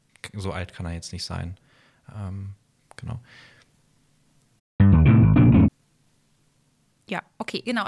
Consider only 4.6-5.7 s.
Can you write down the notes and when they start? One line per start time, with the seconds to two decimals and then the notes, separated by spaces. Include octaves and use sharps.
4.80 G2
4.92 D#2
5.05 A2 C3 D#3
5.22 G#1
5.36 F1 A#2 C#3 D4
5.54 E2 G#2 A3 C#4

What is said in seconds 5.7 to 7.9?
Ja, okay, genau.